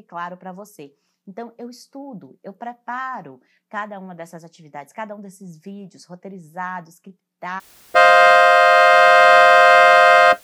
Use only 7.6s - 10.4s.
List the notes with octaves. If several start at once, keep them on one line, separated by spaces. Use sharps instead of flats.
C5 D#5 F5